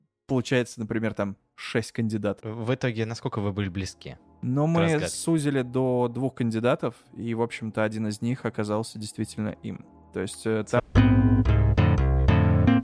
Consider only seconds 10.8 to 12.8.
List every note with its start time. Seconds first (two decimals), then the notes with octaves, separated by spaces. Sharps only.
10.95 A#1 G#2 B3 C4
11.45 C2 G#2
11.77 F2 A2 D3
11.98 C2
12.28 F2 A2 D3
12.67 A2 A#3 C4